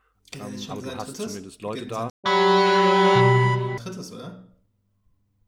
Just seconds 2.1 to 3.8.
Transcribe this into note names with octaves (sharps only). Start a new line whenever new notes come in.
F#3 G3 B5
B2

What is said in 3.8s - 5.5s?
Sein drittes, oder?